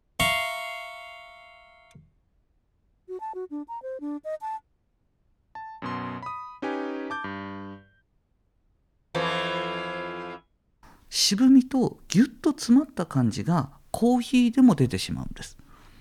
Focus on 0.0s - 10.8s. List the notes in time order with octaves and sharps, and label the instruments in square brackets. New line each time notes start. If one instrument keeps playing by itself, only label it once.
[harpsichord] E5 F5 A#5 C6 C#6
[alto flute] F#4
A5
F#4
D4
A#5
C5
D4
D#5
A5
[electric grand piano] A5
F#2 B2 C6
B5 D#6
C#4 D#4 G4 B4 G#5
A5 D6 G6
G2
[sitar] F2 E3 F3